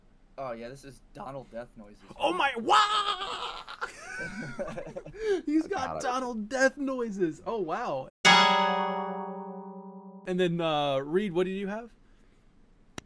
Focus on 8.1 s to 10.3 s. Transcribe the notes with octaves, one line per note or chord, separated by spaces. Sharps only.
F#3 G3 G#4 F#5